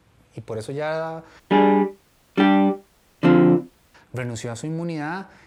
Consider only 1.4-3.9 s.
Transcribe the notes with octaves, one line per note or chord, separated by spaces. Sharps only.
G3 D4 G#4
G3 D4 G4
D3 F3 C4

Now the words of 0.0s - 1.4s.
Y por eso ya